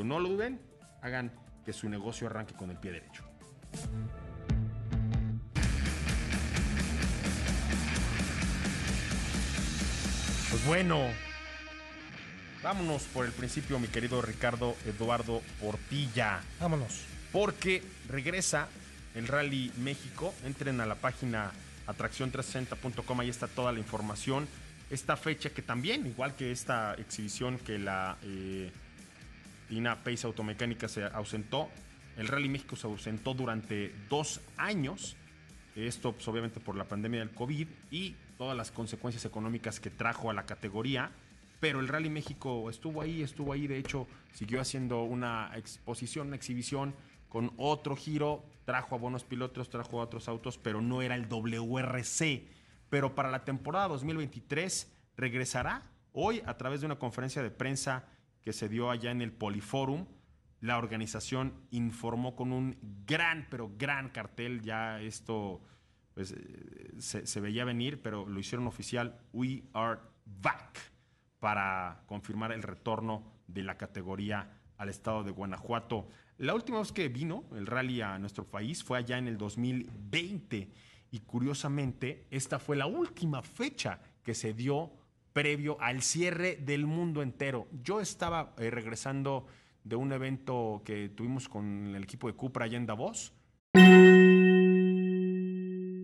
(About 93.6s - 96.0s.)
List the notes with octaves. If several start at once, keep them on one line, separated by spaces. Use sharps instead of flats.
F#3 F#4 A#6 E7 G7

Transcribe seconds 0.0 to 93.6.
No lo duden, hagan que su negocio arranque con el pie derecho. Pues bueno, vámonos por el principio, mi querido Ricardo Eduardo Portilla. Vámonos. Porque regresa el Rally México. Entren a la página atracción360.com, ahí está toda la información. Esta fecha que también, igual que esta exhibición que la eh, INA Pace Automecánica se ausentó, el Rally México se ausentó durante dos años. Esto pues, obviamente por la pandemia del COVID y todas las consecuencias económicas que trajo a la categoría. Pero el Rally México estuvo ahí, estuvo ahí, de hecho siguió haciendo una exposición, una exhibición con otro giro, trajo a buenos pilotos, trajo a otros autos, pero no era el WRC. Pero para la temporada 2023 regresará hoy a través de una conferencia de prensa que se dio allá en el Poliforum. La organización informó con un gran, pero gran cartel, ya esto pues, eh, se, veía venir, pero lo hicieron oficial, We Are Back, para confirmar el retorno de la categoría al estado de Guanajuato. La última vez que vino el rally a nuestro país fue allá en el 2020 y curiosamente esta fue la última fecha que se dio previo al cierre del mundo entero. Yo estaba eh, regresando de un evento que tuvimos con el equipo de Cupra allá en Davos.